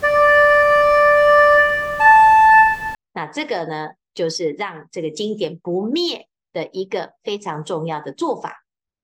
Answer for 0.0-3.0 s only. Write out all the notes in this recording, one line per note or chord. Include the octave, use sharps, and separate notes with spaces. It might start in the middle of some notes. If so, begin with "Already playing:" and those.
D5
A5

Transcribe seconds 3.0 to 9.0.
那这个呢，就是让这个经典不灭的一个非常重要的做法。